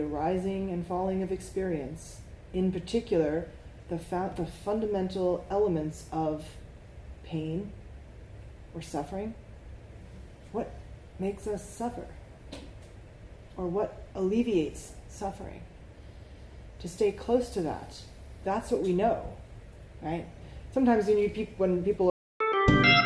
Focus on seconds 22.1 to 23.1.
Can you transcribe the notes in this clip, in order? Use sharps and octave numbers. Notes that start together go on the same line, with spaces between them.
A4
G4
B2 D3 G3
F5 E6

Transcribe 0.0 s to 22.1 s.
arising and falling of experience, in particular, the, fa- the fundamental elements of pain or suffering. What makes us suffer? Or what alleviates suffering? To stay close to that. That's what we know, right? Sometimes when, you peop- when people